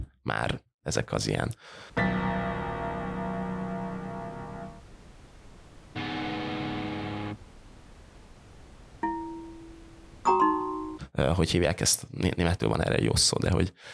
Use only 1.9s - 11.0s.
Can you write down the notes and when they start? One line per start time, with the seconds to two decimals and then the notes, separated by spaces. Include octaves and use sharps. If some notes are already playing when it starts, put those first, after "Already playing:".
1.97 D#1 B1 A6 B6
5.96 G#2 B3
9.03 E4
10.25 F#4 G5 A#5 C#6 D#6
10.40 D#4 C6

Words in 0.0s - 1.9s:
már ezek az ilyen,